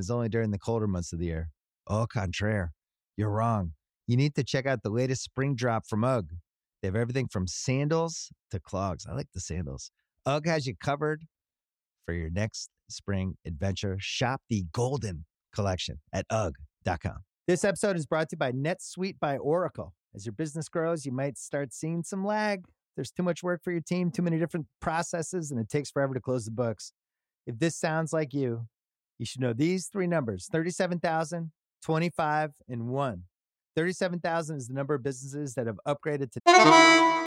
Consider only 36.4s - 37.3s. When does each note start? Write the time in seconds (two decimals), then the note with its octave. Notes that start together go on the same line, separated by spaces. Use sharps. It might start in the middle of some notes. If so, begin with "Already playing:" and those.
36.47 F4
36.53 F#4
36.59 A3
36.64 D#3
36.70 E4